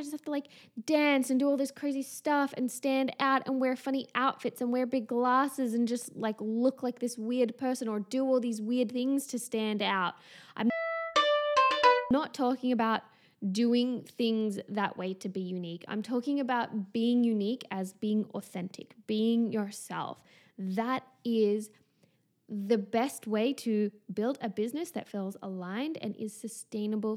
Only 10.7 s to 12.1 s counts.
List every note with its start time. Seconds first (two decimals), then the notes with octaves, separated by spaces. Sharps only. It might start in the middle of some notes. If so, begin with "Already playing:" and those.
Already playing: E5
11.16 D5
11.57 C5
11.71 D5
11.83 B4